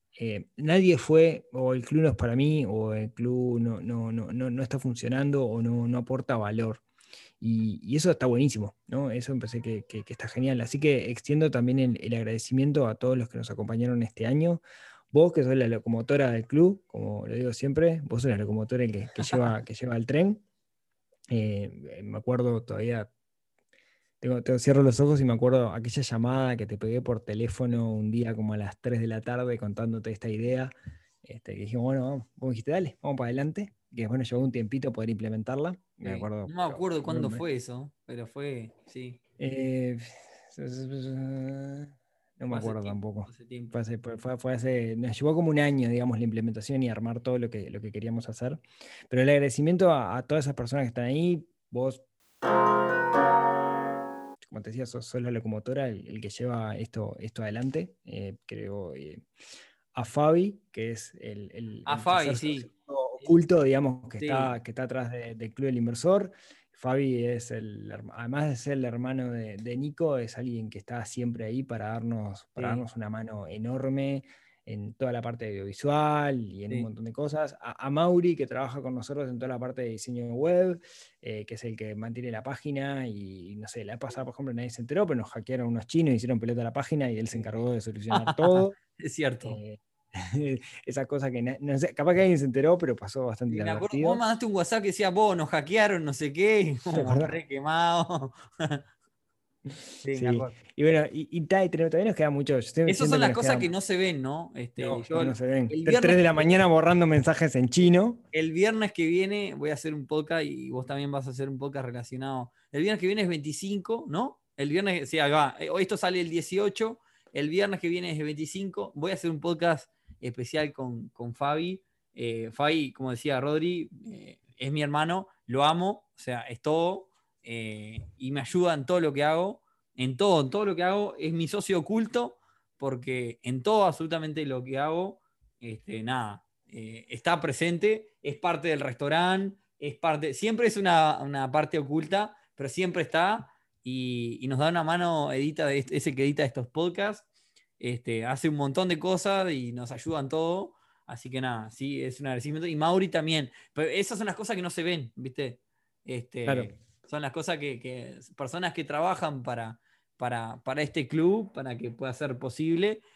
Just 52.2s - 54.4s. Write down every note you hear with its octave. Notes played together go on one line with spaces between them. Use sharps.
C3 F3 G#3 A#4
A#4
B4
C#3 F#3 A#3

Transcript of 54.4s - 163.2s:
como te decía, sos, la locomotora, el, que lleva esto, esto adelante. Eh, creo eh, a Fabi, que es el, el, a Fabi, sí. oculto, digamos, que, está, que está atrás del Club del Inversor. Fabi es el, además de ser el hermano de, Nico, es alguien que está siempre ahí para darnos, para darnos una mano enorme, en toda la parte audiovisual y en un montón de cosas. A, Mauri, que trabaja con nosotros en toda la parte de diseño web, eh, que es el que mantiene la página. Y no sé, la pasada, por ejemplo, nadie se enteró, pero nos hackearon unos chinos, hicieron pelota a la página y él se encargó de solucionar todo. es cierto. Eh, esa cosa que no sé, capaz que alguien se enteró, pero pasó bastante me acuerdo, vos mandaste un WhatsApp que decía, vos nos hackearon, no sé qué, y como re quemado. Sí, Y bueno, y, todavía nos queda mucho. Esas son las cosas que no se ven, ¿no? Este, no, se ven. El 3 de la mañana borrando mensajes en chino. El viernes que viene voy a hacer un podcast y vos también vas a hacer un podcast relacionado. El viernes que viene es 25, ¿no? El viernes, sí, va. Eh, esto sale el 18. El viernes que viene es el 25. Voy a hacer un podcast especial con, con Fabi. Eh, Fabi, como decía Rodri, eh, es mi hermano, lo amo, o sea, es todo. Eh, y me ayuda en todo lo que hago, en todo, en todo lo que hago, es mi socio oculto, porque en todo absolutamente lo que hago, este, nada, eh, está presente, es parte del restaurante, es parte, siempre es una, parte oculta, pero siempre está y, nos da una mano, edita de, ese que edita estos podcasts, este, hace un montón de cosas y nos ayuda en todo. Así que nada, sí, es un agradecimiento. Y Mauri también. Pero esas son las cosas que no se ven, ¿viste? Este, claro. Son las cosas que, personas que trabajan para, para, para, este club, para que pueda ser posible.